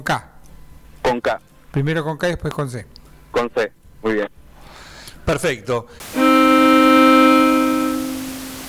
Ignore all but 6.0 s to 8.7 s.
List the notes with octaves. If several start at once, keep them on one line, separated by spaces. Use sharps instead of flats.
C4 D#4